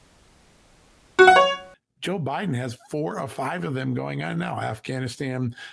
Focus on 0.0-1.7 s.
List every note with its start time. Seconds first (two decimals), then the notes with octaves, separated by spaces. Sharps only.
1.19 F#4
1.27 F#5
1.36 C#5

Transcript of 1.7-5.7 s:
Joe Biden has four or five of them going on now. Afghanistan,